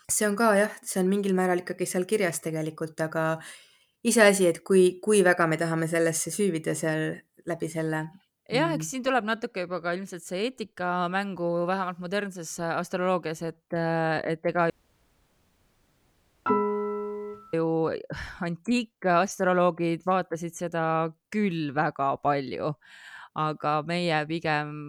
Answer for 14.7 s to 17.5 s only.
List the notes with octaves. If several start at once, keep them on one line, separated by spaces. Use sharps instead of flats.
G#3 B5 E6